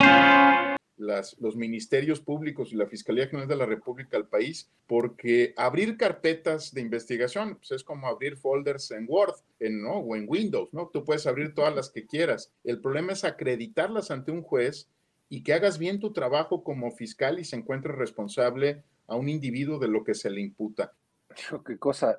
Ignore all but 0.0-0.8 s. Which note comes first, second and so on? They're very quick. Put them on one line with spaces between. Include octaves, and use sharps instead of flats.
C#4 C5 F4 B3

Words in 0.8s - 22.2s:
las, los ministerios públicos y la Fiscalía General de la República al país, porque abrir carpetas de investigación pues es como abrir folders en Word en, ¿no? o en Windows, ¿no? Tú puedes abrir todas las que quieras. El problema es acreditarlas ante un juez y que hagas bien tu trabajo como fiscal y se encuentre responsable a un individuo de lo que se le imputa. Qué cosa.